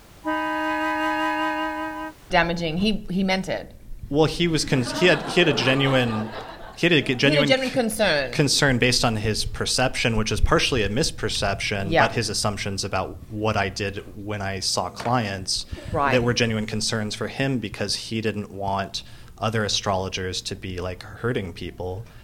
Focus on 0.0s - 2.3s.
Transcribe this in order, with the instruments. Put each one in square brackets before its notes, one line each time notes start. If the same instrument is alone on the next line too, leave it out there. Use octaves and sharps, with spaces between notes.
[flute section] D#4 G#5 B5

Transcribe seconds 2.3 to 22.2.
damaging. He, he meant it. Well, he was con- he had he had a genuine he had a He had genuine a genuine concern. concern based on his perception, which is partially a misperception, Yeah. but his assumptions about what I did when I saw clients Right. that were genuine concerns for him because he didn't want other astrologers to be like hurting people.